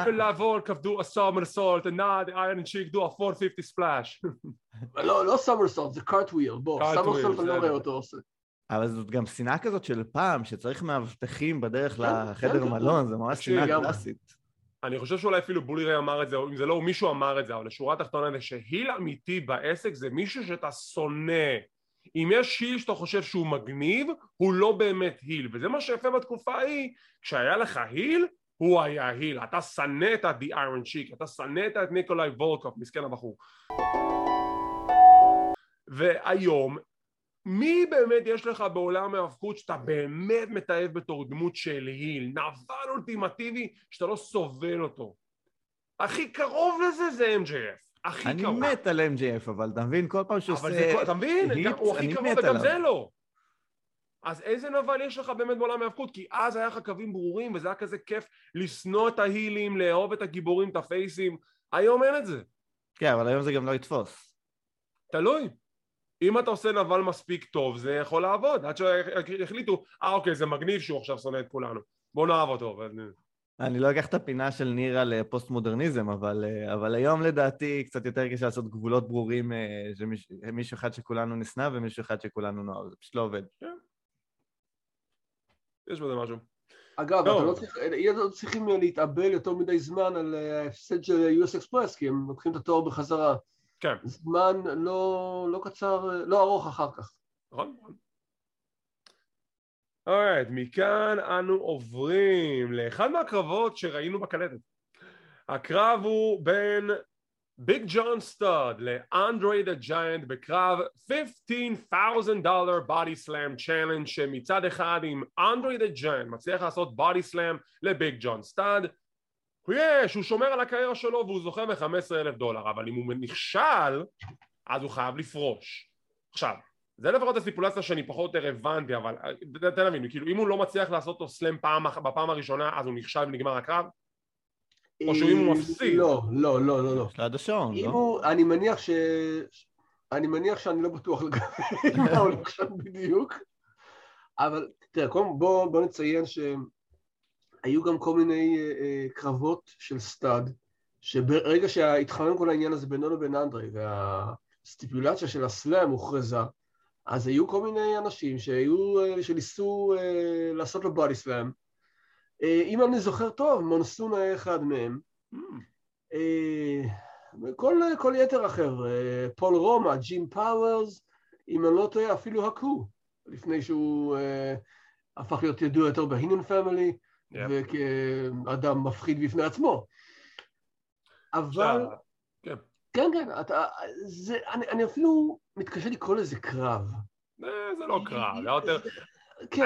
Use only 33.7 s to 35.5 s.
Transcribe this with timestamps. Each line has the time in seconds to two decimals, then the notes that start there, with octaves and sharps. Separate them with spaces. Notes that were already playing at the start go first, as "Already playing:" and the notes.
Already playing: A3 E4 G5 B5
33.79 A5 C#6
33.94 G3 C#4 E4 A5 C#6
34.10 G5 B5
34.26 G5 B5
34.89 F#5 A5
35.21 G3 C#4 E4